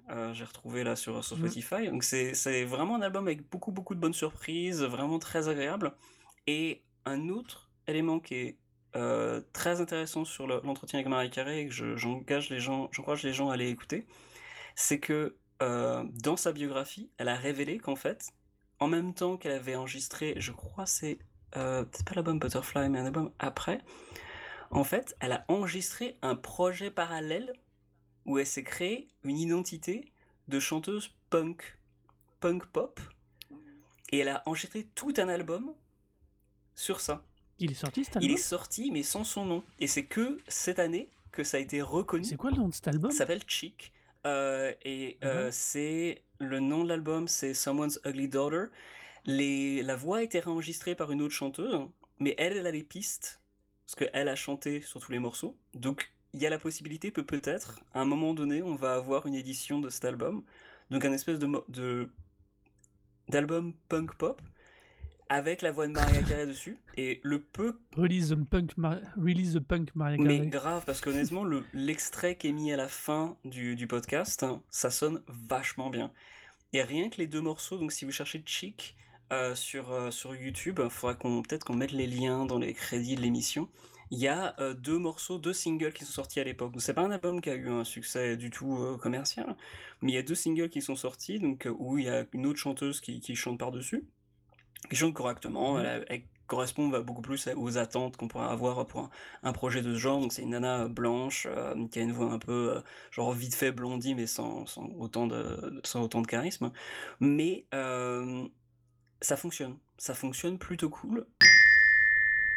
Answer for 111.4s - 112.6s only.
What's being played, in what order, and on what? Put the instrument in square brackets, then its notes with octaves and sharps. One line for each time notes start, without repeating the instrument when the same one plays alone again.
[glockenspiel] A6 A#6 C7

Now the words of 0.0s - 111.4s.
Euh, J'ai retrouvé là sur, sur Mhm. Spotify. Donc c'est vraiment un album avec beaucoup beaucoup de bonnes surprises, vraiment très agréable. Et un autre élément qui est euh, très intéressant sur le- l'entretien avec Maria Carey et que je- j'engage les gens, j'encourage les gens à aller écouter, c'est que dans sa biographie, elle a révélé qu'en fait, en même temps qu'elle avait enregistré, je crois c'est euh, peut-être pas l'album Butterfly, mais un album après, en fait, elle a enregistré un projet parallèle où elle s'est créée une identité de chanteuse punk, punk pop, et elle a enregistré tout un album sur ça. Il est sorti cet Il album est sorti, mais sans son nom. Et c'est que cette année que ça a été reconnu. C'est quoi le nom de cet album? Ça s'appelle Chic. Euh, et euh, Mhm. c'est le nom de l'album, c'est Someone's Ugly Daughter. La voix a été réenregistrée par une autre chanteuse, mais elle, elle a les pistes, parce qu'elle a chanté sur tous les morceaux. Donc il y a la possibilité que peut-être, à un moment donné, on va avoir une édition de cet album. Donc un espèce de d'album punk pop avec la voix de Maria Carey dessus. Et le peu Release the Punk, Mar- Release the Punk Maria mais Carey. grave, parce qu'honnêtement, le- l'extrait qui est mis à la fin du, du podcast, hein, ça sonne vachement bien. Et rien que les deux morceaux, donc si vous cherchez Chic euh, sur, euh, sur YouTube, il faudra qu'on peut-être qu'on mette les liens dans les crédits de l'émission. Il y a euh, deux morceaux, deux singles qui sont sortis à l'époque. Donc c'est pas un album qui a eu un succès du tout euh, commercial, mais il y a deux singles qui sont sortis, donc euh, où il y a une autre chanteuse qui, qui chante par-dessus, qui chante correctement. Mhm. Elle, correspond beaucoup plus aux attentes qu'on pourrait avoir pour un, un projet de ce genre. Donc c'est une nana euh, blanche euh, qui a une voix un peu euh, genre vite fait blondie mais sans, sans autant de sans autant de charisme. Mais euh, ça fonctionne, ça fonctionne plutôt cool.